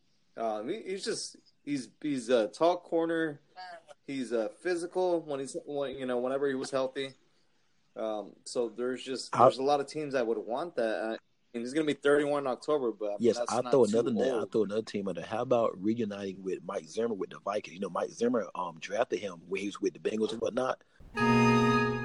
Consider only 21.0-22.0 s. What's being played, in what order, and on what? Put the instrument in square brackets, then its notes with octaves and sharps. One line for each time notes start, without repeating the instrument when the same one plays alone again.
[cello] B2 A#3 [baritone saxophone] G#4 [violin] A#5 D#6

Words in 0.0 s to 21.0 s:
Um, he, he's just he's he's a tall corner. He's uh, physical when he's when, you know whenever he was healthy. Um, so there's just there's a lot of teams that would want that. And he's going to be 31 in October, but I Yes, I'll throw another name. I'll throw another team under. How about reuniting with Mike Zimmer with the Vikings? You know, Mike Zimmer um drafted him when he was with the Bengals and whatnot.